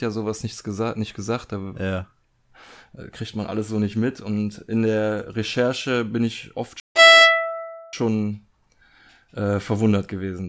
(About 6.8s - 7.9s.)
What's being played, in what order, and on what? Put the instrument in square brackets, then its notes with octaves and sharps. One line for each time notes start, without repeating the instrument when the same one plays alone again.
[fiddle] E5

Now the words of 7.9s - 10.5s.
schon äh, verwundert gewesen,